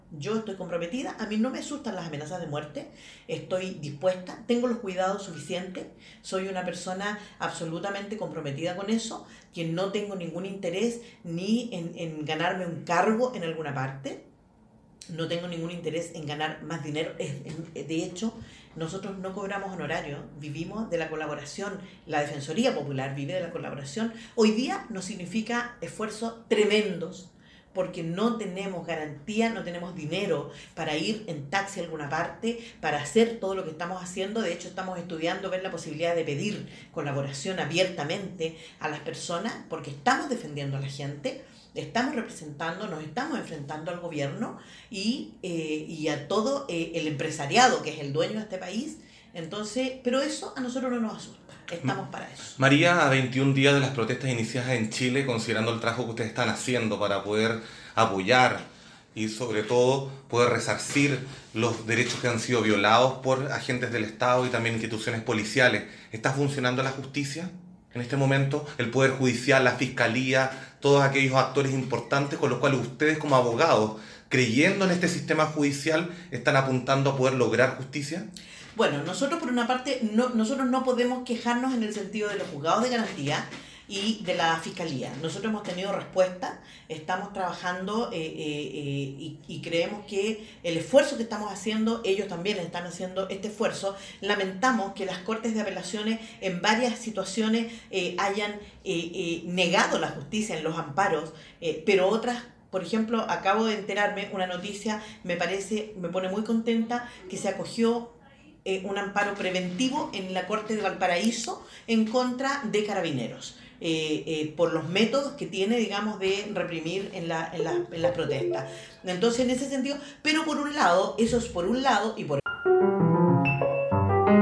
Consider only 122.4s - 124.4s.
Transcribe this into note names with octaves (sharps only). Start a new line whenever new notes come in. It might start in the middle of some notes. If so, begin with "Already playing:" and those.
F6
F#4
G3
E3
F3
C#3
E7
C#5
G2
G4
G#3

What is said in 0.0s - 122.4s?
Yo estoy comprometida, a mí no me asustan las amenazas de muerte, estoy dispuesta, tengo los cuidados suficientes, soy una persona absolutamente comprometida con eso, que no tengo ningún interés ni en, en ganarme un cargo en alguna parte, no tengo ningún interés en ganar más dinero. De hecho, nosotros no cobramos honorario, vivimos de la colaboración. La Defensoría Popular vive de la colaboración. Hoy día nos significa esfuerzos tremendos porque no tenemos garantía, no tenemos dinero para ir en taxi a alguna parte, para hacer todo lo que estamos haciendo. De hecho, estamos estudiando ver la posibilidad de pedir colaboración abiertamente a las personas, porque estamos defendiendo a la gente estamos representando, nos estamos enfrentando al gobierno y, eh, a todo eh, el empresariado que es el dueño de este país. Entonces, pero eso a nosotros no nos asusta, estamos para eso. María, a 21 días de las protestas iniciadas en Chile, considerando el trabajo que ustedes están haciendo para poder apoyar y sobre todo poder resarcir los derechos que han sido violados por agentes del Estado y también instituciones policiales, ¿está funcionando la justicia? en este momento, el Poder Judicial, la Fiscalía, todos aquellos actores importantes con los cuales ustedes como abogados, creyendo en este sistema judicial, están apuntando a poder lograr justicia? Bueno, nosotros por una parte, no, nosotros no podemos quejarnos en el sentido de los juzgados de garantía, y de la Fiscalía. Nosotros hemos tenido respuesta, estamos trabajando eh, eh, eh, y, creemos que el esfuerzo que estamos haciendo, ellos también están haciendo este esfuerzo. Lamentamos que las Cortes de Apelaciones en varias situaciones hayan negado la justicia en los amparos, pero otras por ejemplo, acabo de enterarme una noticia, me parece, me pone muy contenta, que se acogió un amparo preventivo en la Corte de Valparaíso en contra de carabineros. Eh, eh, por los métodos que tiene, digamos, de reprimir en, la, en, en las protestas. Entonces, en ese sentido, pero por un lado, eso es por un lado, y por